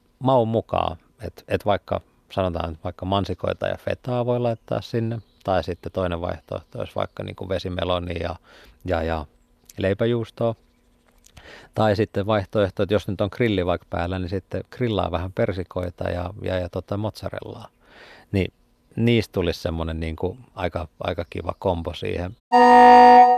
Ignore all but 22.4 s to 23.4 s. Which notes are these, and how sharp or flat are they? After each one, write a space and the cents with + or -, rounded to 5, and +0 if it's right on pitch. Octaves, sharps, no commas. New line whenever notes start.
B3 +0 A#5 +0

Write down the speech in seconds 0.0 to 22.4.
maun mukaan, että et vaikka sanotaan, että vaikka mansikoita ja fetaa voi laittaa sinne, tai sitten toinen vaihtoehto olisi vaikka niin kuin vesimeloni ja, ja, ja leipäjuustoa. Tai sitten vaihtoehto, että jos nyt on grilli vaikka päällä, niin sitten grillaa vähän persikoita ja, ja, ja tota mozzarellaa. Niin niistä tulisi semmoinen niin kuin aika, aika kiva kombo siihen.